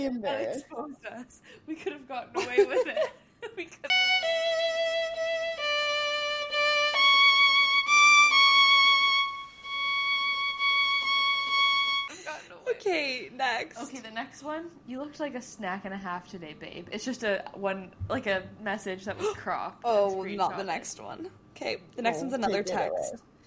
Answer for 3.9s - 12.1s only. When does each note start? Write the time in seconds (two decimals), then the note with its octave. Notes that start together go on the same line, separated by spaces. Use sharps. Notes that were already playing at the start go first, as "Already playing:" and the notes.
Already playing: F#5
4.25 E5
5.16 E5
5.61 D5
6.52 D5
6.97 C#6
7.88 D6
8.33 C#6
9.69 C#6
10.59 C#6
11.05 C#6
11.50 C#6